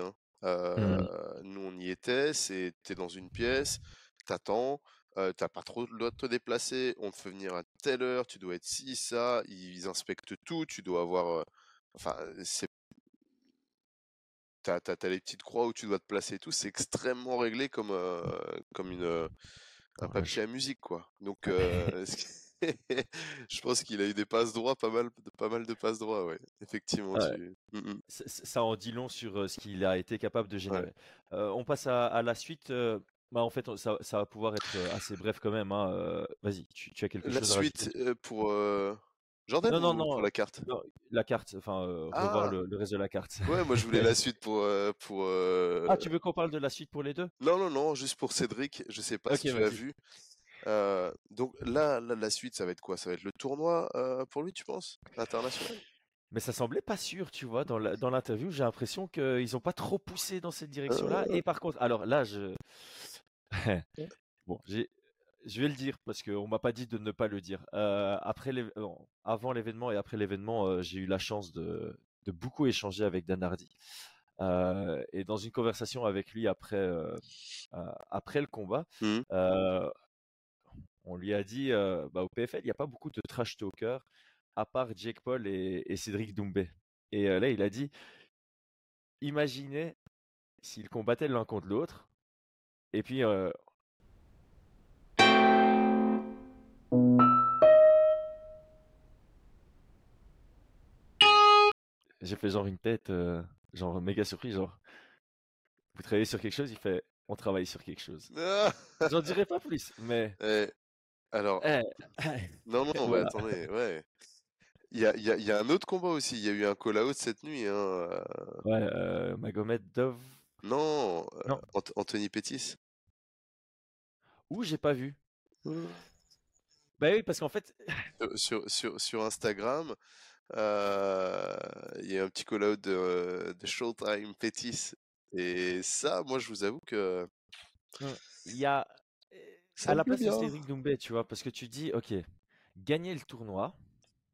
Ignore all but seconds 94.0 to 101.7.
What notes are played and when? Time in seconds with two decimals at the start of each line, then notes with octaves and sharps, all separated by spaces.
95.19 A3 C4 F#4 G5
96.92 B2
97.19 E6
97.62 D#5
101.22 G#4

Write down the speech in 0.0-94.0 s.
Hein. Mmh. Nous, on y était, c'était dans une pièce, t'attends euh, t'as pas trop le droit de te déplacer, on te fait venir à telle heure, tu dois être ci, ça, ils inspectent tout, tu dois avoir, enfin, c'est T'as, t'as, les petites croix où tu dois te placer et tout, c'est extrêmement réglé comme, comme une, un papier à musique, quoi. Donc, je pense qu'il a eu des passes droits, pas mal, pas mal de passes droits, ouais. Effectivement. Mmh, mmh. Ça en dit long sur ce qu'il a été capable de générer. on passe à, à la suite. Bah, en fait, ça, ça va pouvoir être euh, assez bref quand même. Hein. euh, Vas-y, tu, tu as quelque La chose à suite rajouter? euh, pour euh, Jordan Non, non, pour non, la carte? non, la carte, enfin, euh, revoir Ah, le, le reste de la carte. ouais, moi je voulais la suite pour pour Ah, tu veux qu'on parle de la suite pour les deux? non non non, juste pour Cédric. Je sais pas Ok, si tu l'as vu. Donc là, là, la suite, ça va être quoi? Ça va être le tournoi pour lui, tu penses? International? Mais ça semblait pas sûr, tu vois, dans l'interview, j'ai l'impression qu'ils ont pas trop poussé dans cette direction-là. Et par contre, alors là, je... Bon, j'ai... Je vais le dire parce qu'on m'a pas dit de ne pas le dire. Euh, après euh, avant l'événement et après l'événement, euh, j'ai eu la chance de, de beaucoup échanger avec Dan Hardy. Et dans une conversation avec lui après, après le combat, hmm. euh, on lui a dit bah, au PFL, il n'y a pas beaucoup de trash talkers à part Jake Paul et, et Cédric Doumbé. Et là, il a dit imaginez s'ils combattaient l'un contre l'autre. Et puis, euh,